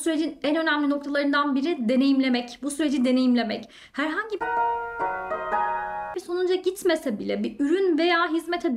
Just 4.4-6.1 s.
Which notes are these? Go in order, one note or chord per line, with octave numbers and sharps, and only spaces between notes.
A#4 B4 F#5 A#5
F5
F#3 B4 F5
C5 D#5
B4 D#5 G#5 A#5